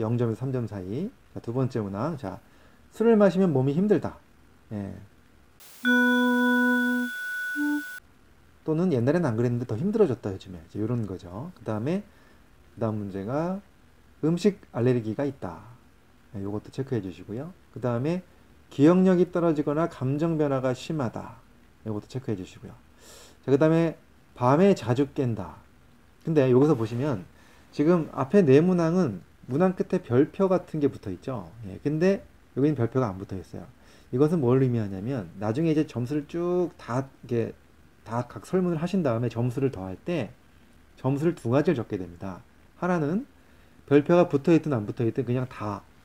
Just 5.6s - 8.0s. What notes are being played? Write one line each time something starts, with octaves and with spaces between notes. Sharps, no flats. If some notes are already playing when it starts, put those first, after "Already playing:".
B3 F#6
D4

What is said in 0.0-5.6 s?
0점에서 3점 사이. 자, 두 번째 문항. 자, 술을 마시면 몸이 힘들다. 예.